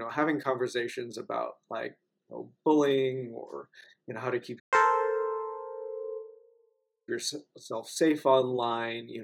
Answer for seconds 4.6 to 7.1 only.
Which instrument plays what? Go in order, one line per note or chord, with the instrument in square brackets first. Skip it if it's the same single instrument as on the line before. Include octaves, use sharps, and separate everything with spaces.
[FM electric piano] A4 A#4 C5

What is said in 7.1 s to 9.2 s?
yourself safe online you